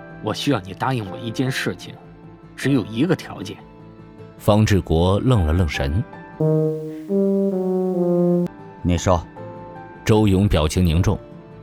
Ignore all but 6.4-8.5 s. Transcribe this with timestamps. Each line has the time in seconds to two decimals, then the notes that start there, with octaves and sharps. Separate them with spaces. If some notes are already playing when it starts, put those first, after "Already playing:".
Already playing: D#3
7.09 G3
7.51 F#3
7.94 F3